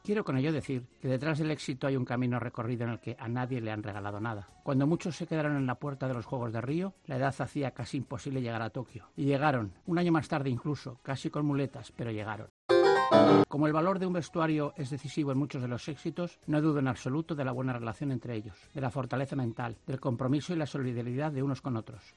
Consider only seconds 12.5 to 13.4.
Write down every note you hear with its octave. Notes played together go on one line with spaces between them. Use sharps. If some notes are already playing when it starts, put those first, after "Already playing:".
F4 G4 C5
G4 A#4 B4 G#5
C5 G5 A#5
C#2 A2 D3 E4 B4 D5
G2 A#2 D3 D#3